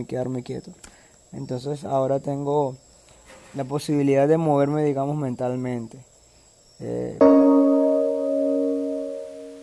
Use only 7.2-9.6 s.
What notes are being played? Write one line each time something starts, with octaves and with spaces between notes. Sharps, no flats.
C#4 A#4 C#5 D#5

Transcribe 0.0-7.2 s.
quedarme quieto. Entonces ahora tengo la posibilidad de moverme, digamos, mentalmente. Eh,